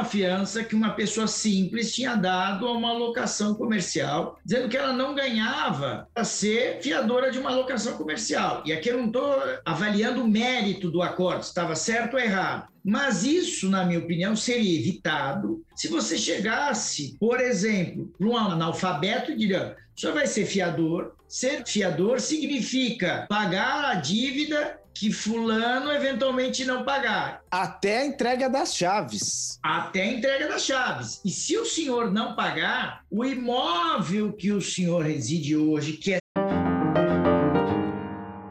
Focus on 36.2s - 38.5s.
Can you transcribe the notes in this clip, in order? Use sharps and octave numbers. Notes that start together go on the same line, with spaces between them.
G3 D5
F2
F2
D#3
F3 D#5
F2
F2 D5
D3
G3 A#4
G#2